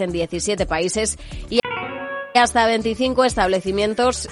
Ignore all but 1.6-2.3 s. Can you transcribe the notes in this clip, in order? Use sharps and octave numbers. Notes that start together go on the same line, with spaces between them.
B4
A#4
F#4
C4
C#5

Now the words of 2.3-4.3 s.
hasta 25 establecimientos